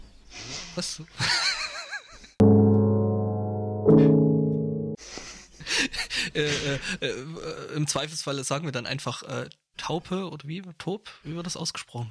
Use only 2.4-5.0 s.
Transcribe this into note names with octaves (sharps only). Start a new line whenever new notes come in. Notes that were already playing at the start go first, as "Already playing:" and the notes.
Already playing: G#2 F#3 C#4 F#4 A4
D#3 A3 C#4 G#4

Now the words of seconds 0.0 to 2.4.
Was?